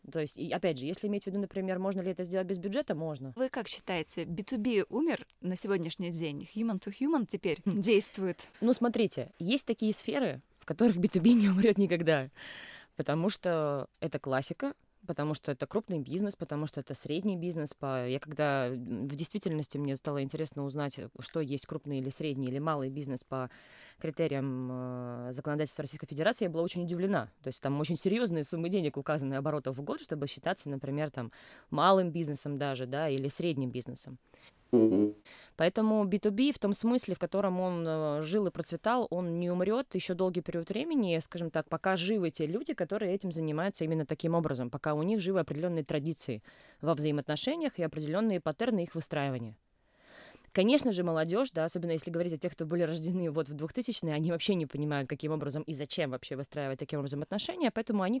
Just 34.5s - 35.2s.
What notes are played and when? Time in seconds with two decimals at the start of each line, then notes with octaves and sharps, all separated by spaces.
34.73 B2
34.78 A2
34.91 F#2
34.97 G#2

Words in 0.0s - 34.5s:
То есть, и, опять же, если иметь в виду, например, можно ли это сделать без бюджета, можно. Вы как считаете, B2B умер на сегодняшний день? Human to human теперь хм. действует? Ну, смотрите, есть такие сферы, в которых B2B не умрет никогда. Потому что это классика, потому что это крупный бизнес, потому что это средний бизнес. Я когда в действительности мне стало интересно узнать, что есть крупный или средний или малый бизнес по критериям э, законодательства Российской Федерации, я была очень удивлена. То есть там очень серьезные суммы денег указаны оборотов в год, чтобы считаться, например, там малым бизнесом даже, да, или средним бизнесом.